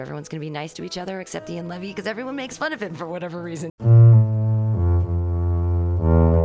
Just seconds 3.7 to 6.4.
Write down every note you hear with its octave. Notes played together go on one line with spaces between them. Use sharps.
A#2
A2
F2
F2
E2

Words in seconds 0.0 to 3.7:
Everyone's going to be nice to each other except Ian Levy because everyone makes fun of him for whatever reason.